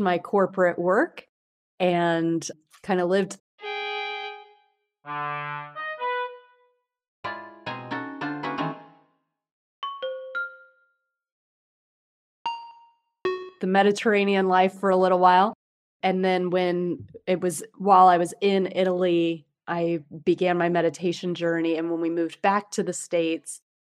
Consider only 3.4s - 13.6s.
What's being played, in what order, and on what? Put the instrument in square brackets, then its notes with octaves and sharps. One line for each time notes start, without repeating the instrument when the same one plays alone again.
[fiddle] G#4 G5
[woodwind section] D3
D#5
B4
[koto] G#3 E4 F4 D5
B2 G#3 C4 G#4 G#5 A#5
C#4 D#4 F#4 A4
D3 D4 F4 C5
A#3 C#4 E4 F#4 G#4 B4
D#3 E3 G#3 A3 C4 C#4
[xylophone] C#6
C5
F6
[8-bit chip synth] A#5
F#4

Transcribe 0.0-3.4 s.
my corporate work and kind of lived